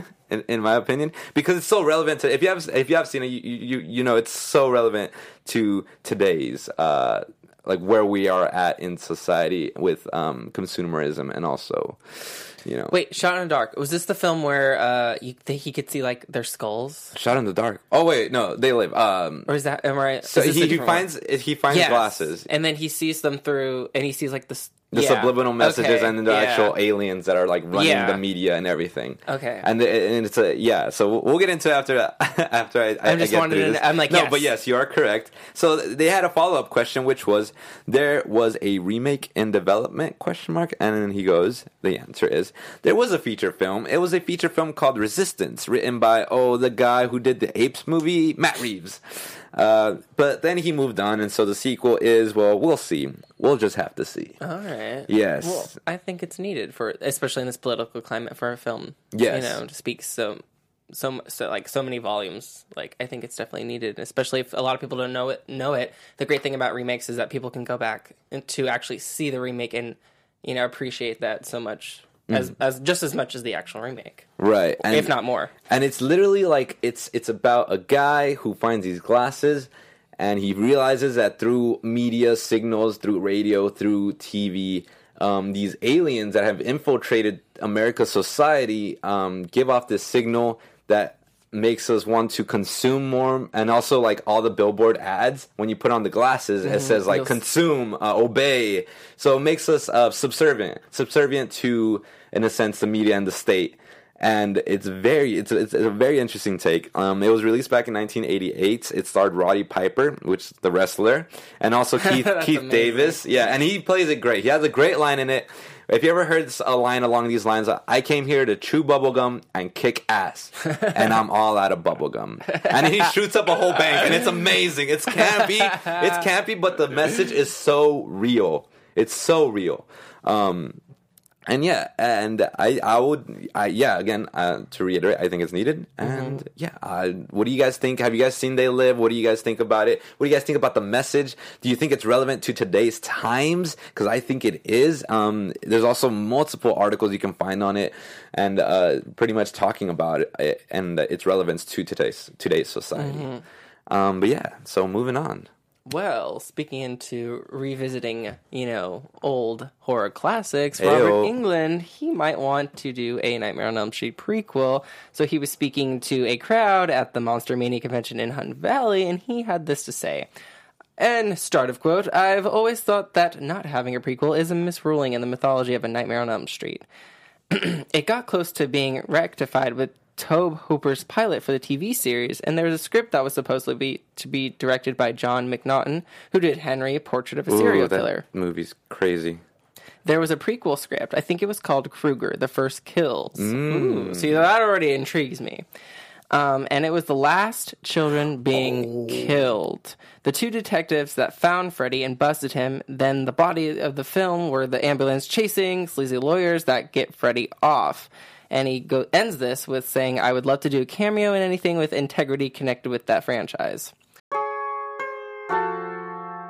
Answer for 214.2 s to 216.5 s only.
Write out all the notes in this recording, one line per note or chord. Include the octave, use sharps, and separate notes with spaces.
G#4 C#5
C5
F3 F#4 A4 A5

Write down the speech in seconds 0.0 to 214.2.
In, in my opinion, because it's so relevant to if you have if you have seen it, you you, you know it's so relevant to today's uh, like where we are at in society with um, consumerism and also you know Wait, Shot in the Dark. Was this the film where uh, you, he could see like their skulls? shot in the dark. Oh wait, no, they live. Um, Or is that am I right? so is this a he, he different one? finds he finds Yes. glasses. and then he sees them through, and he sees like this the yeah. subliminal messages Okay, and the yeah. actual aliens that are like running Yeah. the media and everything. Okay. and, the, and it's a yeah. So we'll- get into it after after I, I, I'm just I get wondering-. I'm like, no, yes. but yes, you are correct. So they had a follow up question, which was there was a remake in development question mark, and then he goes, the answer is there was a feature film. It was a feature film called Resistance, written by oh the guy who did the Apes movie, Matt Reeves. Uh, but then he moved on, and so the sequel is well, we'll see. We'll just have to see. All right. Yes. Well, I think it's needed for, especially in this political climate, for a film. Yes. You know, to speak so, so, so like so many volumes. Like I think it's definitely needed, especially if a lot of people don't know it. Know it. The great thing about remakes is that people can go back and to actually see the remake and you know appreciate that so much as as just as much as the actual remake, Right, and, if not more. and it's literally like it's it's about a guy who finds these glasses and he realizes that through media signals through radio through tv um, these aliens that have infiltrated america's society um, give off this signal that makes us want to consume more and also like all the billboard ads when you put on the glasses it says like consume uh, obey. So it makes us uh, subservient subservient to in a sense the media and the state and it's very it's, it's a very interesting take. Um, it was released back in 1988. It starred Roddy Piper, which is the wrestler, and also Keith Keith amazing. Davis. Yeah, and he plays it great. He has a great line in it. If you ever heard a line along these lines, I came here to chew bubblegum and kick ass, and I'm all out of bubblegum. And he shoots up a whole bank, and it's amazing. It's campy. It's campy, but the message is so real. It's so real. Um, and yeah, and I, I would, I, yeah, again, uh, to reiterate, I think it's needed. And yeah, uh, what do you guys think? Have you guys seen They Live? What do you guys think about it? What do you guys think about the message? Do you think it's relevant to today's times? Because I think it is. Um, there's also multiple articles you can find on it, and uh, pretty much talking about it and its relevance to today's today's society. Um, but yeah, so moving on. Well, speaking into revisiting, you know, old horror classics, Ayo. Robert Englund, he might want to do a Nightmare on Elm Street prequel. So he was speaking to a crowd at the Monster Mania convention in Hunt Valley, and he had this to say. And start of quote, I've always thought that not having a prequel is a misruling in the mythology of a Nightmare on Elm Street. it got close to being rectified with Tobe Hooper's pilot for the TV series, and there was a script that was supposedly be, to be directed by John McNaughton, who did Henry, a Portrait of a Serial Ooh, that Killer. movie's crazy. There was a prequel script. I think it was called Krueger, The First Kills. Ooh, see, that already intrigues me. Um, and it was the last children being killed. The two detectives that found Freddy and busted him, then the body of the film were the ambulance chasing sleazy lawyers that get Freddy off. And he go- ends this with saying, I would love to do a cameo in anything with integrity connected with that franchise.